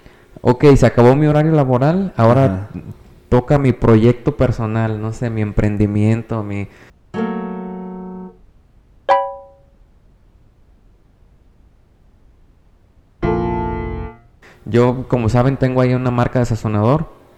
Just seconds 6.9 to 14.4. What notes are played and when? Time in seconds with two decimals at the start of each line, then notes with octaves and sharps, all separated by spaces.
7.14 F#3 A3 A#3
9.09 C#5 G5 B5
13.23 F1 A#1 A#2 F3 E4 A4